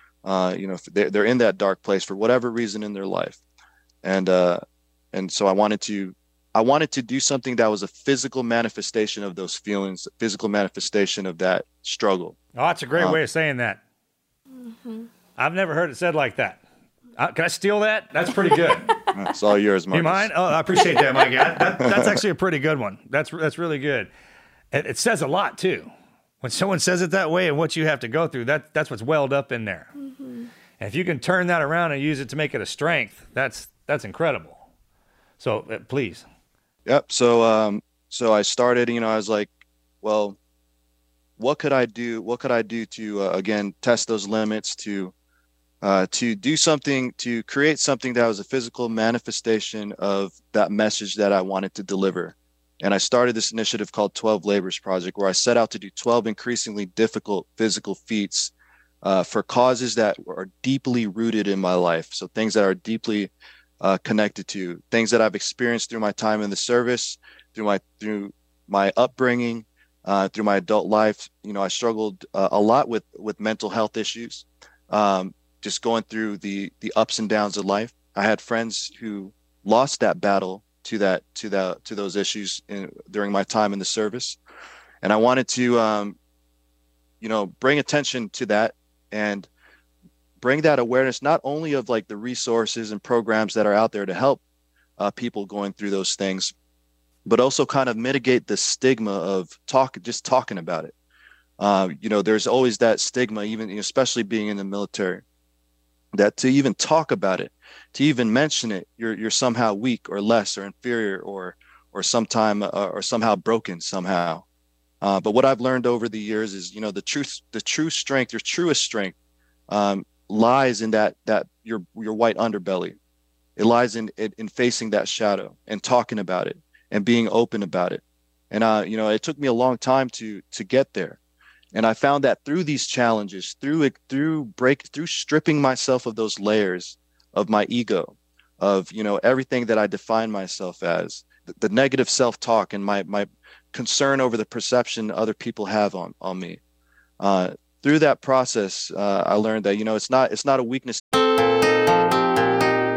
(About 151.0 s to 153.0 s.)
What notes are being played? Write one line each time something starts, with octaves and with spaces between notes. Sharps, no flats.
C4 A4
A#2
D#4
F3
C4 G4
A#2
D#4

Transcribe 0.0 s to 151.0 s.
uh, you know, they're, they're in that dark place for whatever reason in their life. And, uh, and so I wanted to, I wanted to do something that was a physical manifestation of those feelings, physical manifestation of that struggle. Oh, that's a great Uh, way of saying that. I've never heard it said like that. Uh, can I steal that? That's pretty good. It's all yours, you mind? Oh, I appreciate that, Mike. That, that, that's actually a pretty good one. That's that's really good. It, it says a lot too. When someone says it that way and what you have to go through, that that's what's welled up in there. And if you can turn that around and use it to make it a strength, that's that's incredible. So uh, please, Yep. So um so I started, you know, I was like, well, what could I do? What could I do to uh, again test those limits to uh to do something to create something that was a physical manifestation of that message that I wanted to deliver. And I started this initiative called 12 Labors Project where I set out to do 12 increasingly difficult physical feats uh, for causes that are deeply rooted in my life. So things that are deeply uh, connected to things that I've experienced through my time in the service, through my through my upbringing, uh, through my adult life. You know, I struggled uh, a lot with with mental health issues, um, just going through the the ups and downs of life. I had friends who lost that battle to that to that to those issues in, during my time in the service, and I wanted to, um, you know, bring attention to that and bring that awareness not only of like the resources and programs that are out there to help uh, people going through those things but also kind of mitigate the stigma of talk just talking about it. Uh, you know there's always that stigma even especially being in the military that to even talk about it to even mention it you're you're somehow weak or less or inferior or or sometime uh, or somehow broken somehow uh, but what I've learned over the years is, you know, the truth, the true strength, your truest strength, um, lies in that that your your white underbelly. It lies in, in in facing that shadow and talking about it and being open about it. And uh, you know, it took me a long time to to get there. And I found that through these challenges, through through break, through stripping myself of those layers of my ego, of you know everything that I define myself as, the, the negative self-talk and my my concern over the perception other people have on on me. Uh, through that process, uh, I learned that you know it's not it's not a weakness